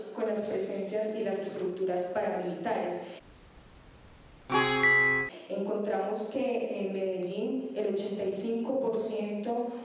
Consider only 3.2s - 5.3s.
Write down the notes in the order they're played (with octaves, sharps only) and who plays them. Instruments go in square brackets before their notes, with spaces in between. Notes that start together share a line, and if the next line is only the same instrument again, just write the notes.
[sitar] C3 F#4 G#4
[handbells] B6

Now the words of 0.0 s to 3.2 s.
con las presencias y las estructuras paramilitares.